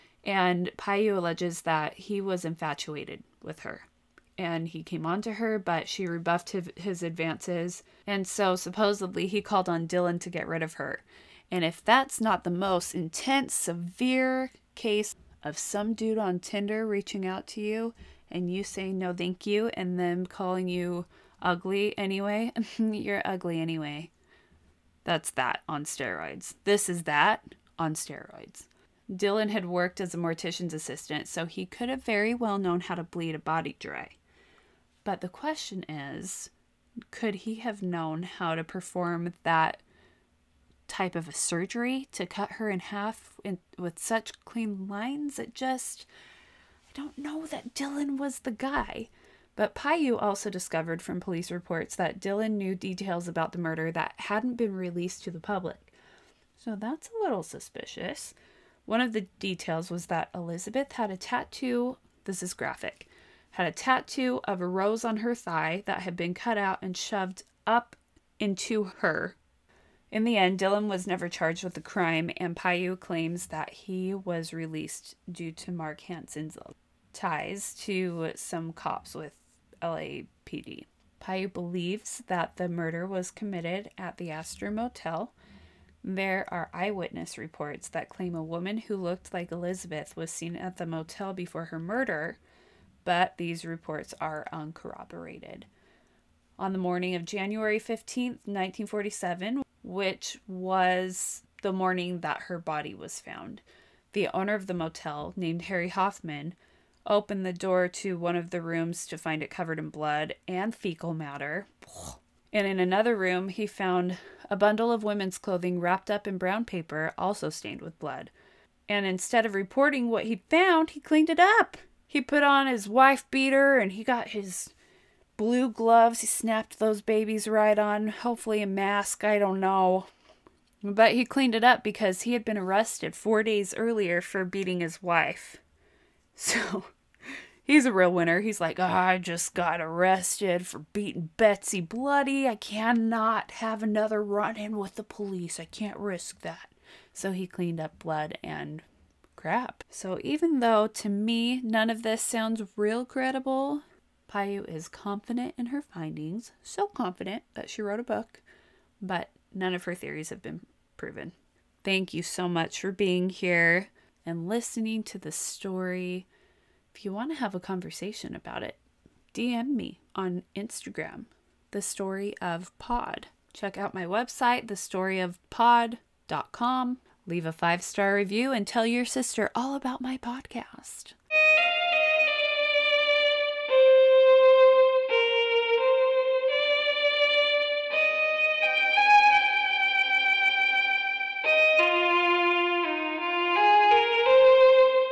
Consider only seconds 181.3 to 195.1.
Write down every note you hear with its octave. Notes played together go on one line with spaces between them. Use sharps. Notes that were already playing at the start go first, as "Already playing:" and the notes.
Already playing: D#5
F5
D#5
D5
C5
A#4
C5
D5
D#5
G5
G#5
G5
D#5
F4
D#4
F4
G#4
A#4
C5